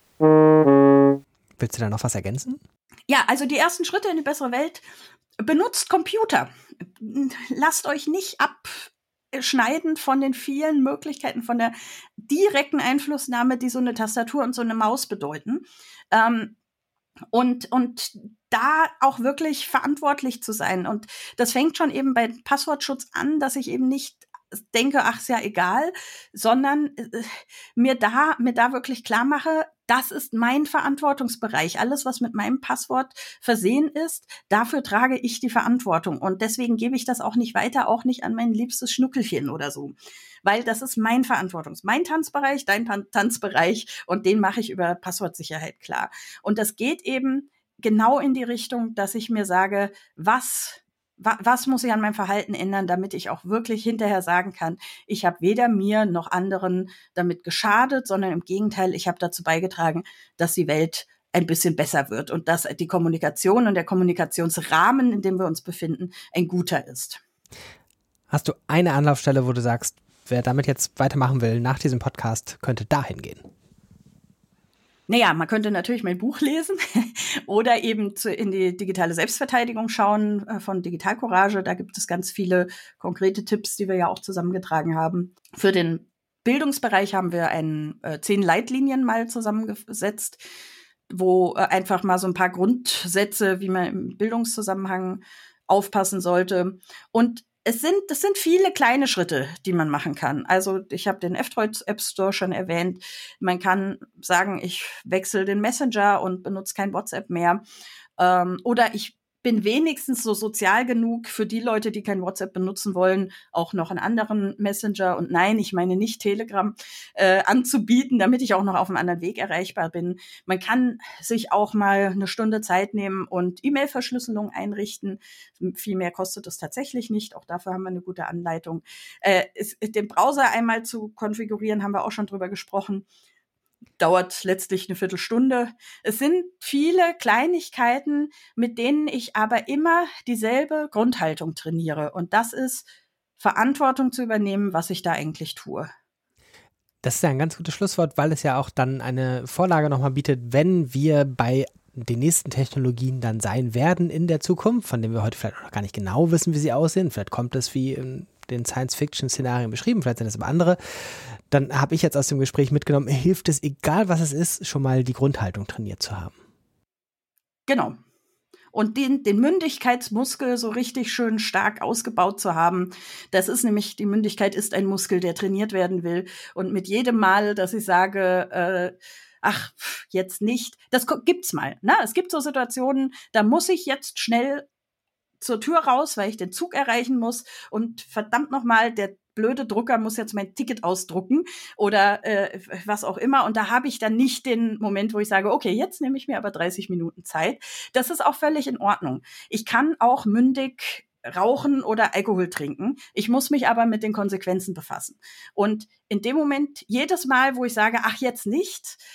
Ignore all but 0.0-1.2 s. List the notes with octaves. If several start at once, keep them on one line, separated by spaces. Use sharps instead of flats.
D#3
C#3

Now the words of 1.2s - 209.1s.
Willst du da noch was ergänzen? Ja, also die ersten Schritte in die bessere Welt. Benutzt Computer. Lasst euch nicht abschneiden von den vielen Möglichkeiten, von der direkten Einflussnahme, die so eine Tastatur und so eine Maus bedeuten. Ähm, und, und da auch wirklich verantwortlich zu sein. Und das fängt schon eben bei Passwortschutz an, dass ich eben nicht denke, ach, ist ja egal, sondern äh, mir da, mir da wirklich klar mache, das ist mein Verantwortungsbereich. Alles, was mit meinem Passwort versehen ist, dafür trage ich die Verantwortung. Und deswegen gebe ich das auch nicht weiter, auch nicht an mein liebstes Schnuckelchen oder so. Weil das ist mein Verantwortungs-, mein Tanzbereich, dein Tanzbereich und den mache ich über Passwortsicherheit klar. Und das geht eben genau in die Richtung, dass ich mir sage, was was muss ich an meinem Verhalten ändern, damit ich auch wirklich hinterher sagen kann, ich habe weder mir noch anderen damit geschadet, sondern im Gegenteil, ich habe dazu beigetragen, dass die Welt ein bisschen besser wird und dass die Kommunikation und der Kommunikationsrahmen, in dem wir uns befinden, ein guter ist. Hast du eine Anlaufstelle, wo du sagst, wer damit jetzt weitermachen will nach diesem Podcast, könnte dahin gehen? Naja, man könnte natürlich mein Buch lesen oder eben zu, in die digitale Selbstverteidigung schauen äh, von Digital Courage. Da gibt es ganz viele konkrete Tipps, die wir ja auch zusammengetragen haben. Für den Bildungsbereich haben wir ein, äh, zehn Leitlinien mal zusammengesetzt, wo äh, einfach mal so ein paar Grundsätze, wie man im Bildungszusammenhang aufpassen sollte. Und es sind, das sind viele kleine Schritte, die man machen kann. Also ich habe den F-Droid App Store schon erwähnt. Man kann sagen, ich wechsle den Messenger und benutze kein WhatsApp mehr. Ähm, oder ich bin wenigstens so sozial genug für die Leute, die kein WhatsApp benutzen wollen, auch noch einen anderen Messenger und nein, ich meine nicht Telegram äh, anzubieten, damit ich auch noch auf einem anderen Weg erreichbar bin. Man kann sich auch mal eine Stunde Zeit nehmen und E-Mail-Verschlüsselung einrichten. Viel mehr kostet es tatsächlich nicht. Auch dafür haben wir eine gute Anleitung. Äh, ist, den Browser einmal zu konfigurieren, haben wir auch schon drüber gesprochen dauert letztlich eine Viertelstunde. Es sind viele Kleinigkeiten, mit denen ich aber immer dieselbe Grundhaltung trainiere. Und das ist Verantwortung zu übernehmen, was ich da eigentlich tue. Das ist ja ein ganz gutes Schlusswort, weil es ja auch dann eine Vorlage nochmal bietet, wenn wir bei den nächsten Technologien dann sein werden in der Zukunft, von denen wir heute vielleicht noch gar nicht genau wissen, wie sie aussehen. Vielleicht kommt es wie in den Science-Fiction-Szenarien beschrieben, vielleicht sind es aber andere dann habe ich jetzt aus dem Gespräch mitgenommen, hilft es, egal was es ist, schon mal die Grundhaltung trainiert zu haben. Genau. Und den, den Mündigkeitsmuskel so richtig schön stark ausgebaut zu haben, das ist nämlich, die Mündigkeit ist ein Muskel, der trainiert werden will. Und mit jedem Mal, dass ich sage, äh, ach, jetzt nicht, das gibt's mal. Ne? Es gibt so Situationen, da muss ich jetzt schnell zur Tür raus, weil ich den Zug erreichen muss. Und verdammt nochmal, der blöde Drucker muss jetzt mein Ticket ausdrucken oder äh, was auch immer. Und da habe ich dann nicht den Moment, wo ich sage, okay, jetzt nehme ich mir aber 30 Minuten Zeit. Das ist auch völlig in Ordnung. Ich kann auch mündig rauchen oder Alkohol trinken. Ich muss mich aber mit den Konsequenzen befassen. Und in dem Moment, jedes Mal, wo ich sage, ach, jetzt nicht,